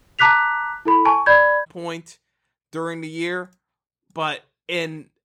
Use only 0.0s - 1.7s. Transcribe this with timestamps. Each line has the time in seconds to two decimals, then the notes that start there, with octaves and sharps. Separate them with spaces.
0.19 A5 A#5 D6 F#6 B6 F7
0.85 E4 A4 B5
1.05 G#5 A5 C#6
1.26 D5 B5 G6 G#6